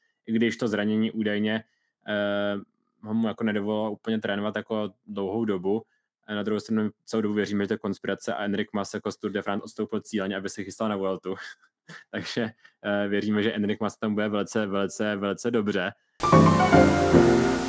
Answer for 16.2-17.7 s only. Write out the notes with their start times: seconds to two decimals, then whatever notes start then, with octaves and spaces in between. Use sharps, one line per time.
16.23 D6
16.32 G2 E3 A3 C4 C#6
16.46 C6
16.59 F#5
16.72 F2 D3 G3 C4 F5
17.12 C2 C3 F3 A#3